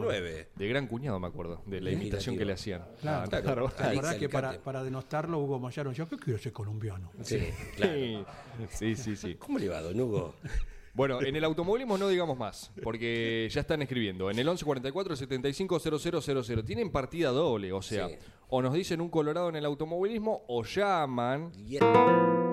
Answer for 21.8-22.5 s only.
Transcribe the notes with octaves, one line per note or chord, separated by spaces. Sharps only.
A2 A#3
B3
F3